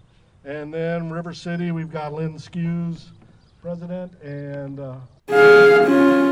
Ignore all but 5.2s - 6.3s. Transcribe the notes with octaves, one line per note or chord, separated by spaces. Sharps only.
G#4 F5
C#4 F4